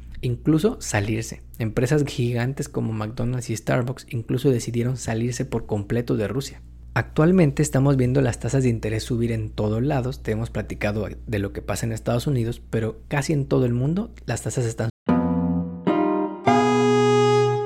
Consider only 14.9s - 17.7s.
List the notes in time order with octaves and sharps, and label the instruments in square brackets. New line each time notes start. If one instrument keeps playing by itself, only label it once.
[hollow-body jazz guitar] F2 B3
G3 D#4 F4
[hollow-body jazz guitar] B2 F5 [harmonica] G#4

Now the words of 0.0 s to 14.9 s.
Incluso salirse. Empresas gigantes como McDonald's y Starbucks incluso decidieron salirse por completo de Rusia. Actualmente estamos viendo las tasas de interés subir en todos lados, te hemos platicado de lo que pasa en Estados Unidos, pero casi en todo el mundo las tasas están